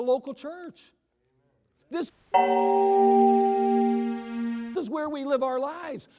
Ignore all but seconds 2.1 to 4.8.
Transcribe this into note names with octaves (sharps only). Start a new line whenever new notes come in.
A#3 G4 C#5 F#5 A#5